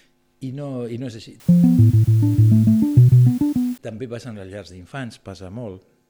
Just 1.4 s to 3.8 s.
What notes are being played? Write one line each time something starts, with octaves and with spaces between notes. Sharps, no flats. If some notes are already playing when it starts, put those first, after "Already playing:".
F3
B3
A2
A2
A2
D4
A2
A3
A3
D4
B2
B2
B3
D4
B3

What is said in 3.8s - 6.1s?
També passa en les llars d'infants, passa molt.